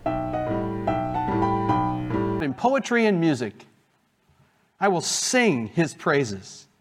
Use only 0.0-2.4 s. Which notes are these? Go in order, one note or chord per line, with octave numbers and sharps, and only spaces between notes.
B1 E5 G5
D#5 F#5
A2 G3
B1 E5 G5
F#5 A5
A2 G3
G5 B5
B1 G5 B5
A2 G3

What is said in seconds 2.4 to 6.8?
in poetry and music. I will sing his praises.